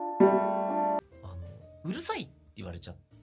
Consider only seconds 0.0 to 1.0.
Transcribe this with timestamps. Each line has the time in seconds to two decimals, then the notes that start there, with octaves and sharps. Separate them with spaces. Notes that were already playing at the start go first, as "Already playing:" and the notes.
Already playing: D4 F4
0.20 G3 A3
0.68 D4 F4